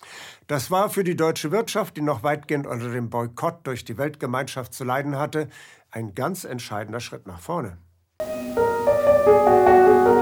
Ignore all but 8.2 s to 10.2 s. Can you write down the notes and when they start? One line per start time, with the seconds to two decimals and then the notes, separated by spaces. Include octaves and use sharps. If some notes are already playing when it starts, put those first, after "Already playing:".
Already playing: D#5
8.57 A#4
8.87 D5
9.07 D5
9.27 G#4
9.47 F#4
9.67 F#4
9.86 G#4
10.06 A#4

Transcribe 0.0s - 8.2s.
Das war für die deutsche Wirtschaft, die noch weitgehend unter dem Boykott durch die Weltgemeinschaft zu leiden hatte, ein ganz entscheidender Schritt nach vorne.